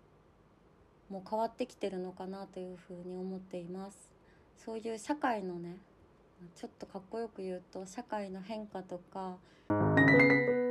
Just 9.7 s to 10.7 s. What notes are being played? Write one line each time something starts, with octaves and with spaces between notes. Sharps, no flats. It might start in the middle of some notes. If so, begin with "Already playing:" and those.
Already playing: G#2
G#1
C#3 A#6
B6
B3
C7
B3 B6
B3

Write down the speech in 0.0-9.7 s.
も変わってきてるのかなというふうに思っています。そういう社会のねちょっとかっこよく言うと社会の変化とか